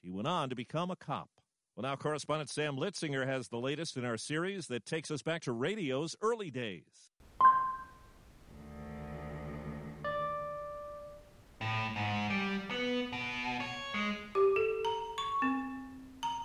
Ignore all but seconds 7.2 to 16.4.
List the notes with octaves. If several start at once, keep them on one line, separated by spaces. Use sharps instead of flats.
C6 G6
D2 D#3
D5
A2
G#2
G3
B3
B2
C#5
G#3
G4
A4
A#5
C#6
C4
A#5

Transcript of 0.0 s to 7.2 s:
He went on to become a cop. Well, now correspondent Sam Litzinger has the latest in our series that takes us back to radio's early days.